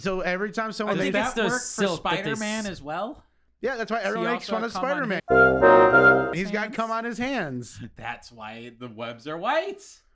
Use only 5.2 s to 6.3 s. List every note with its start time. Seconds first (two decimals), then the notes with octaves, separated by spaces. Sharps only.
5.29 C2 F5
5.60 A#2 F#3 C4 D#4
5.91 C2 F5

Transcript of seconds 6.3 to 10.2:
his He's got come on his hands. That's why the webs are white.